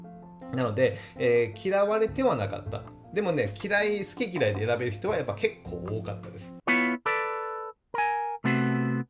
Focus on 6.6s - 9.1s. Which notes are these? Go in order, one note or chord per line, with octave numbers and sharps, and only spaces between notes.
B3 E4 F4 B4 C#5
A4 B4 D5
A#4 G#5
C3 A3 B3 C4 F#4